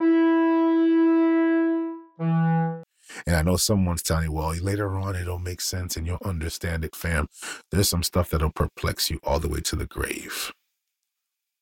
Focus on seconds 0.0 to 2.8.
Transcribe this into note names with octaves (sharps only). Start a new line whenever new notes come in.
E4
E3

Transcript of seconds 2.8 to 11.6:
And I know someone's telling you, well, later on it'll make sense and you'll understand it, fam. There's some stuff that'll perplex you all the way to the grave.